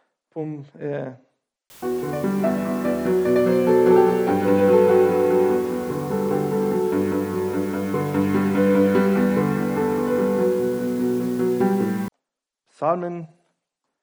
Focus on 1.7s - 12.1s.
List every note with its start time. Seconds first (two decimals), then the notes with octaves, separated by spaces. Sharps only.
1.82 E2 F#4
2.03 D3
2.13 D5
2.24 G3
2.44 E2 E5
2.65 E2
2.84 E2 D5
3.05 F#3
3.25 B2 D5
3.36 D5
3.46 F#3 C5
3.66 F#3 A4
3.86 F#3 A4
3.96 G4
4.07 F#3
4.27 G2 G4
4.42 B4
4.48 G2
4.58 B4
4.67 F#3
4.72 A4
4.88 F#3 F#4
5.09 F#3
5.30 F#3
5.49 E2
5.70 E2
5.90 D3
6.10 G3 A4
6.30 D3 G4
6.51 G3 A4
6.71 F#3 A4
6.92 G2
7.12 G2
7.33 F#3
7.54 G2
7.73 G2
7.94 D3
8.14 G2
8.34 G3
8.55 G2 B4
8.75 G2
8.95 G3
9.15 E2
9.36 D3
9.57 E2
9.76 E2 A4
9.97 E2
10.07 B4
10.18 G3
10.38 F#3 B4
10.58 B2
10.79 B2
10.99 B2
11.20 F#3
11.39 F#3
11.60 G3 G4
11.80 A2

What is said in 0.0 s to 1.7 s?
vom äh,